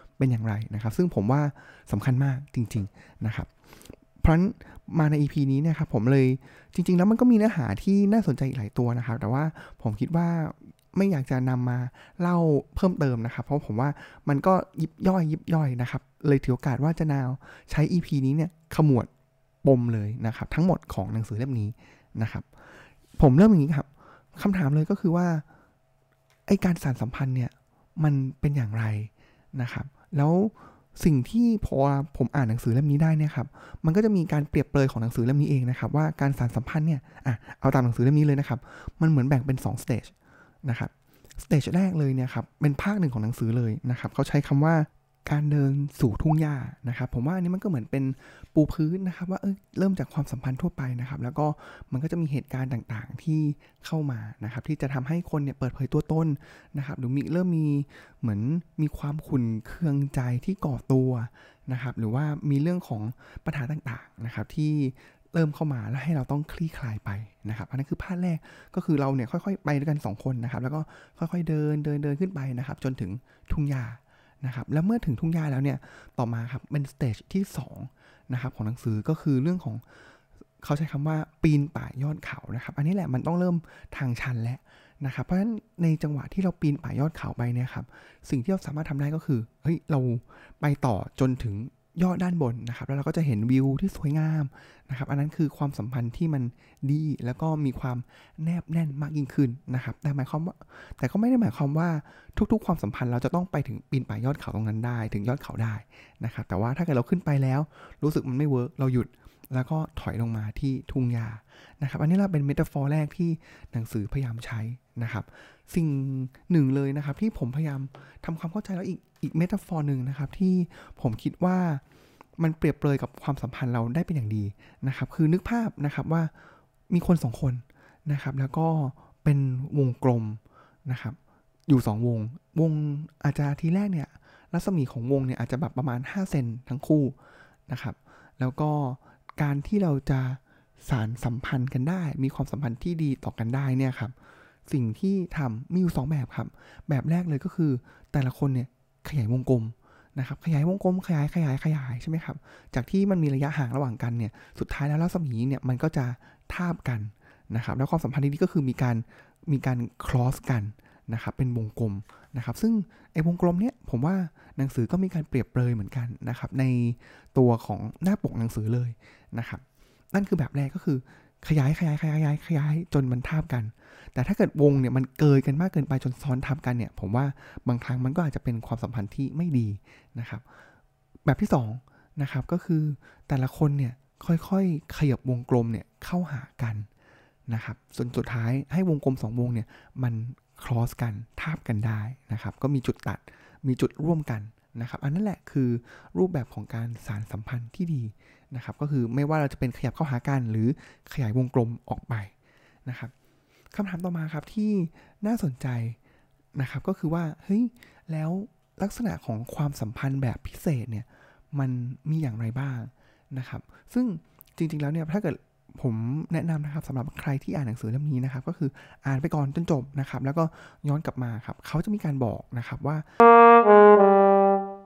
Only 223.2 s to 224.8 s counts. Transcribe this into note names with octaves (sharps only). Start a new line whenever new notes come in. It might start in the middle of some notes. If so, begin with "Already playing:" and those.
Already playing: A#3
G#3
G3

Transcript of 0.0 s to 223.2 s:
เป็นอย่างไรนะครับซึ่งผมว่าสำคัญมากจริง ๆนะครับเพราะฉะนั้น มาใน EP นี้เนี่ยครับผมเลย จริง ๆ แล้วมันก็มีเนื้อหาที่น่าสนใจอีกหลายตัวนะครับ แต่ว่าผมคิดว่าไม่อยากจะนำมาเล่าเพิ่มเติมนะครับ เพราะผมว่ามันก็ยิบย่อยยิบย่อยนะครับ เลยถือโอกาสว่าจะนาว ใช้ EP นี้เนี่ยขมวด ปมเลยนะครับ ทั้งหมดของหนังสือเล่มนี้นะครับผมเริ่มอย่างนี้ครับคำถามเลยก็คือว่าไอการสารสัมพันธ์เนี่ยมันเป็นอย่างไรนะครับแล้วสิ่งที่พอผมอ่านหนังสือเล่มนี้ได้เนี่ยครับมันก็จะมีการเปรียบเปรยของหนังสือเล่มนี้เองนะครับ ว่าการสารสัมพันธ์เนี่ยอะเอาตามหนังสือเล่มนี้เลยนะครับ มันเหมือนแบ่งเป็น2 stage นะครับ stage แรกเลยเนี่ยครับเป็นภาคหนึ่งของหนังสือเลยนะครับเขาใช้คำว่า การเดินสู่ทุ่งหญ้านะครับ ผมว่าอันนี้มันก็เหมือนเป็นปูพื้นนะครับ ว่าเออเริ่มจากความสัมพันธ์ทั่วไปนะครับ แล้วก็มันก็จะมีเหตุการณ์ต่างๆที่เข้ามานะครับ ที่จะทำให้คนเนี่ยเปิดเผยตัวตนนะครับ หรือมีเริ่มมีเหมือนมีความขุ่นเคืองใจที่ก่อตัวนะครับ หรือว่ามีเรื่องของปัญหาต่างๆนะครับ ที่เริ่มเข้ามาแล้วให้เราต้องคลี่คลายไปนะครับอันนั้นคือภาคแรก ก็คือเราเนี่ยค่อยๆไปด้วยกัน 2 คนนะครับ แล้วก็ ค่อยๆเดินเดินเดินขึ้นไปนะครับ จนถึงทุ่งหญ้านะครับแล้วเมื่อถึงทุ่งหญ้าแล้วเนี่ย ต่อมาครับเป็น stage ที่ 2นะครับของหนังสือก็คือเรื่องของ เขาใช้คำว่าปีนป่ายยอดเขานะครับ อันนี้แหละมันต้องเริ่มทางชันแล้วนะครับ เพราะฉะนั้นในจังหวะที่เราปีนป่ายยอดเขาไปเนี่ยครับสิ่งที่เราสามารถทำได้ก็คือเฮ้ยเราไปต่อจนถึงยอดด้านบนนะครับ แล้วเราก็จะเห็นวิวที่สวยงามนะครับ อันนั้นคือความสัมพันธ์ที่มันดีแล้วก็มีความแนบแน่นมากยิ่งขึ้นนะครับ แต่หมายความว่าแต่ก็ไม่ได้หมายความว่าทุก ๆ ความสัมพันธ์เราจะต้องไปถึงปีนป่ายยอดเขาตรงนั้นได้ ถึงยอดเขาได้นะครับ แต่ว่าถ้าเกิดเราขึ้นไปแล้ว รู้สึกมันไม่ work เราหยุด แล้วก็ถอยลงมาที่ทุ่งหญ้า นะครับ อันนี้เราเป็น metaphor แรกที่ หนังสือพยายามใช้นะครับสิ่งหนึ่งเลยนะครับที่ผมพยายาม ทำความเข้าใจแล้วอีก อีก metaphor หนึ่งนะครับที่ ผมคิดว่ามันเปรียบเปรยกับความสัมพันธ์เราได้เป็นอย่างดีนะครับ คือนึกภาพนะครับว่ามีคนสองคนนะครับ แล้วก็เป็นวงกลมนะครับอยู่สองวงวงอาจจะทีแรกเนี่ย รัศมีของวงเนี่ยอาจจะแบบประมาณ 5 เซนทั้งคู่ นะครับแล้วก็การที่เราจะสารสัมพันธ์กันได้ มีความสัมพันธ์ที่ดีต่อกันได้เนี่ยครับ สิ่งที่ทำมีอยู่ 2 แบบครับ แบบแรกเลยก็คือแต่ละคนเนี่ยขยายวงกลมนะครับขยายวงกลมขยายขยายขยายใช่ไหมครับจากที่มันมีระยะห่างระหว่างกันเนี่ยสุดท้ายแล้วรัศมีเนี่ยมันก็จะทาบกันนะครับแล้วความสัมพันธ์นี้ก็คือมีการ มีการ cross กัน นะครับเป็นวงกลมนะครับซึ่งไอ้วงกลมเนี้ยผมว่าหนังสือก็มีการเปรียบเปรยเหมือนกันนะครับในตัวของหน้าปกหนังสือเลยนะครับนั่นคือแบบแรกก็คือขยายขยายขยายขยายขยายจนมันทาบกันแต่ถ้าเกิดวงเนี่ยมันเกยกันมากเกินไปจนซ้อนทับกันเนี่ยผมว่าบางครั้งมันก็อาจจะเป็นความสัมพันธ์ที่ไม่ดีนะครับแบบที่ 2นะครับก็คือ แต่ละคนเนี่ยค่อยๆ ขยับวงกลมเนี่ยเข้าหากัน นะครับส่วนสุดท้ายให้วงกลม 2 วงเนี่ย มันครอสกันทาบกันได้นะครับ ก็มีจุดตัดมีจุดร่วมกันนะครับ อันนั้นแหละคือรูปแบบของการสารสัมพันธ์ที่ดีนะครับ ก็คือไม่ว่าเราจะเป็นขยับเข้าหากันหรือขยายวงกลมออกไปนะครับคำถามต่อมาครับที่น่าสนใจนะครับก็คือว่าเฮ้ยแล้วลักษณะของความสัมพันธ์แบบพิเศษเนี่ยมันมีอย่างไรบ้างนะครับซึ่งจริงๆแล้วเนี่ยถ้าเกิดผมแนะนำนะครับสำหรับใครที่อ่านหนังสือเล่มนี้นะครับ ก็คืออ่านไปก่อนจนจบนะครับ แล้วก็ย้อนกลับมาครับเขาจะมีการบอกนะครับว่า